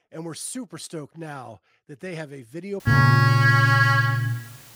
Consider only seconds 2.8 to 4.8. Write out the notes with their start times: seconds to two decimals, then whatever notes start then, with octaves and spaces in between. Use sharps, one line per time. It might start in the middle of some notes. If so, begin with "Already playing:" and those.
2.87 A#2 C#3 C#4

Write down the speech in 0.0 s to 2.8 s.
and we're super stoked now that they have a video